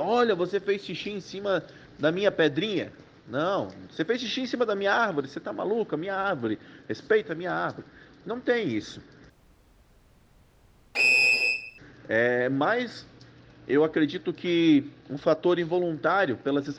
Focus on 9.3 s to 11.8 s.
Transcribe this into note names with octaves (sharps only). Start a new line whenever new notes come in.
D#7 E7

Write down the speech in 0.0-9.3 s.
olha, você fez xixi em cima da minha pedrinha. Não, você fez xixi em cima da minha árvore, você está maluco, a minha árvore, respeita a minha árvore. Não tem isso.